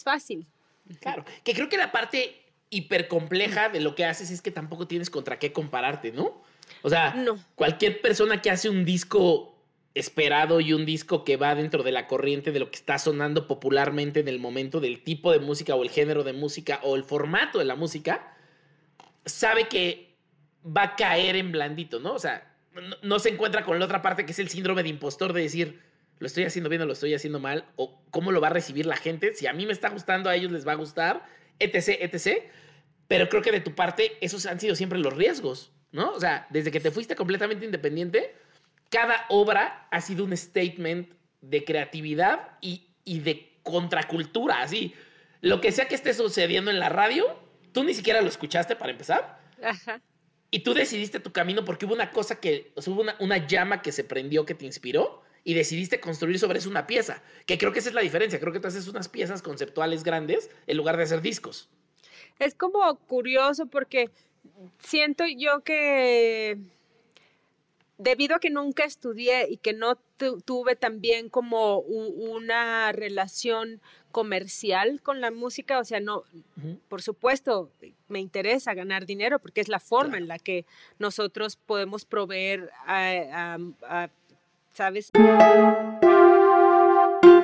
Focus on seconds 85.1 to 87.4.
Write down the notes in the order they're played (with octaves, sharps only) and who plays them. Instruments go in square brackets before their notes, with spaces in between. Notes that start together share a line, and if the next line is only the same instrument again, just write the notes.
[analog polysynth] A3 G#4 [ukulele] A4
[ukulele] E5
[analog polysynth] F4 G4 [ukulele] E5
[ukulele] F4 G4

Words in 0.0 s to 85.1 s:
fácil. Claro, que creo que la parte hipercompleja de lo que haces es que tampoco tienes contra qué compararte, ¿no? O sea, no. cualquier persona que hace un disco esperado y un disco que va dentro de la corriente de lo que está sonando popularmente en el momento del tipo de música o el género de música o el formato de la música, sabe que va a caer en blandito, ¿no? O sea, no, se encuentra con la otra parte que es el síndrome de impostor de decir, lo estoy haciendo bien o lo estoy haciendo mal, o cómo lo va a recibir la gente, si a mí me está gustando, a ellos les va a gustar, etc., etc. Pero creo que de tu parte esos han sido siempre los riesgos, ¿no? O sea, desde que te fuiste completamente independiente, cada obra ha sido un statement de creatividad y, de contracultura, así. Lo que sea que esté sucediendo en la radio, tú ni siquiera lo escuchaste para empezar. Ajá. Y tú decidiste tu camino porque hubo una cosa que, hubo una, una, llama que se prendió, que te inspiró y decidiste construir sobre eso una pieza. Que creo que esa es la diferencia. Creo que tú haces unas piezas conceptuales grandes en lugar de hacer discos. Es como curioso porque siento yo que debido a que nunca estudié y que no tuve también como una relación comercial con la música, o sea, no, por supuesto, me interesa ganar dinero porque es la forma en la que nosotros podemos proveer a, sabes,